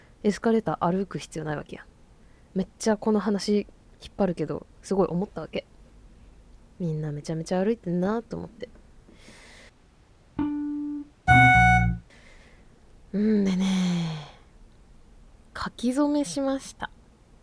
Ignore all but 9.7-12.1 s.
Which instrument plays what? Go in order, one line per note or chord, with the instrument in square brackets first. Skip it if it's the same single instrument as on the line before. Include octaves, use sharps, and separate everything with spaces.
[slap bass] D4
[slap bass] D2 B2 C4 [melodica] F#5
[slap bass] A#1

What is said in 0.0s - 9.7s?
エスカレーター歩く必要ないわけやん。めっちゃこの話引っ張るけどすごい思ったわけ。みんなめちゃめちゃ歩いてんなと思って。